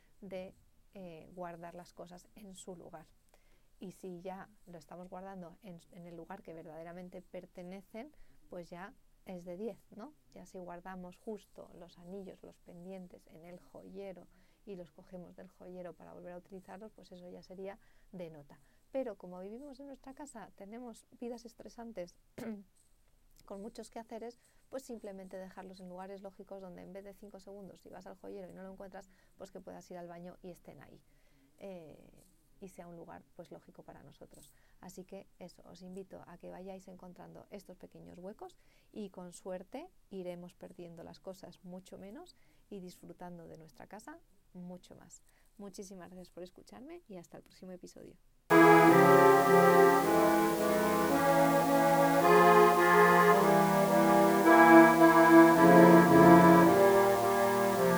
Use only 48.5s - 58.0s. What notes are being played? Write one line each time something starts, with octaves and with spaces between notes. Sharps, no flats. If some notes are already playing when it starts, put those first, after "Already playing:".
Already playing: E3 A#3 E4 G#4
C#3 F3 C4 G4
C#3 F3 C4 G4
F2 E3 G#3
F2 E3 G#3
E3 A#3 C#4
E3 A#3 C#4
F3 A#3 F4 G#4
F3 A#3 F4 G#4
E3 G3 A#3
E3 G3 A#3
E3 A#3 E4
E3 A#3 E4
F2 C#3 F3 A#3 E4
F2 C#3 F3 A#3 E4
A#2 G3 A#3
A#2 G3 A#3
C3 F3 A#3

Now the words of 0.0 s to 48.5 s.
de eh, guardar las cosas en su lugar. Y si ya lo estamos guardando en, el lugar que verdaderamente pertenecen, pues ya es de 10, ¿no? Ya si guardamos justo los anillos, los pendientes en el joyero y los cogemos del joyero para volver a utilizarlos, pues eso ya sería de nota. Pero como vivimos en nuestra casa, tenemos vidas estresantes con muchos quehaceres, pues simplemente dejarlos en lugares lógicos donde en vez de cinco segundos, si vas al joyero y no lo encuentras, pues que puedas ir al baño y estén ahí. Eh, y sea un lugar pues lógico para nosotros. Así que eso, os invito a que vayáis encontrando estos pequeños huecos y con suerte iremos perdiendo las cosas mucho menos y disfrutando de nuestra casa mucho más. Muchísimas gracias por escucharme y hasta el próximo episodio.